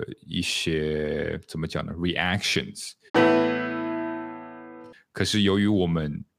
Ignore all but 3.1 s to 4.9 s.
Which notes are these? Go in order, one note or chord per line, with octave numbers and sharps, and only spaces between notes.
A2 E3 B3 E4 B4